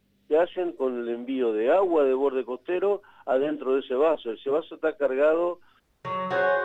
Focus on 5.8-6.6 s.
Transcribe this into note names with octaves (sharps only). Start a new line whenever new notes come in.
F#3
F#4 G#4 C5 C#5